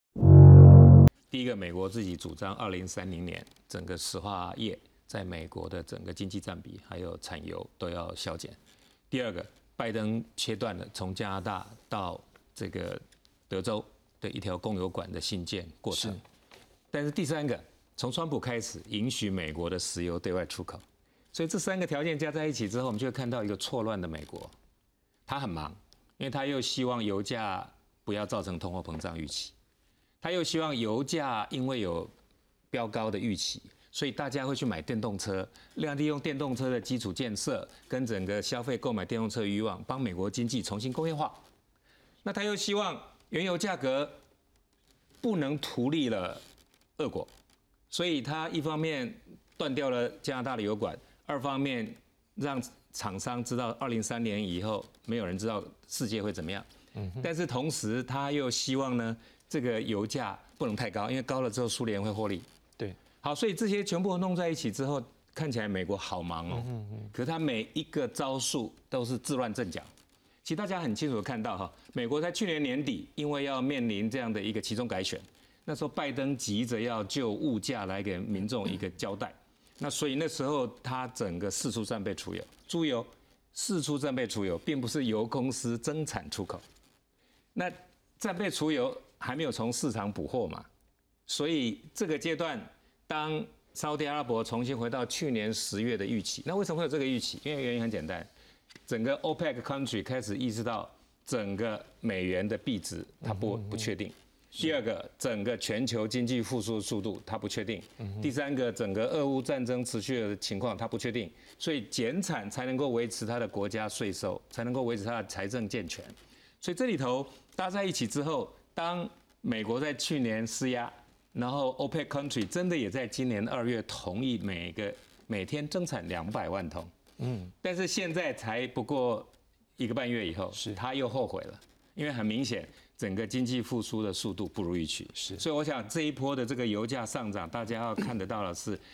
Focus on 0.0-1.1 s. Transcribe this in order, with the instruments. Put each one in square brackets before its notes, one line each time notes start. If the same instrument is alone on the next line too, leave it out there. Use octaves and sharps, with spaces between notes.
[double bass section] F#1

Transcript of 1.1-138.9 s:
第一个，美国自己主张二零三零年整个石化业在美国的整个经济占比还有产油都要削减。第二个，拜登切断了从加拿大到这个德州。的一条供油管的信件过程，但是第三个，从川普开始允许美国的石油对外出口，所以这三个条件加在一起之后，我们就会看到一个错乱的美国，他很忙，因为他又希望油价不要造成通货膨胀预期，他又希望油价因为有飙高的预期，所以大家会去买电动车，量利用电动车的基础建设跟整个消费购买电动车欲望，帮美国经济重新工业化，那他又希望。原油价格不能图利了俄国，所以他一方面断掉了加拿大的油管，二方面让厂商知道二零三年以后没有人知道世界会怎么样。嗯，但是同时他又希望呢，这个油价不能太高，因为高了之后苏联会获利。对，好，所以这些全部弄在一起之后，看起来美国好忙哦。嗯嗯。可是他每一个招数都是自乱阵脚。其实大家很清楚的看到哈，美国在去年年底，因为要面临这样的一个其中改选，那时候拜登急着要就物价来给民众一个交代，那所以那时候他整个四处战备储油，猪油四处战备储油，并不是油公司增产出口，那战备储油还没有从市场补货嘛，所以这个阶段，当沙特阿拉伯重新回到去年十月的预期，那为什么会有这个预期？因为原因很简单。整个 OPEC country 开始意识到，整个美元的币值它不不确定。第二个，整个全球经济复苏的速度它不确定。第三个，整个俄乌战争持续的情况它不确定。所以减产才能够维持它的国家税收，才能够维持它的财政健全。所以这里头搭在一起之后，当美国在去年施压，然后 OPEC country 真的也在今年二月同意每个 每天增产两百万桶。嗯，但是现在才不过一个半月以后，是。他又后悔了，因为很明显整个经济复苏的速度不如预期，是，所以我想这一波的这个油价上涨，大家要看得到的是，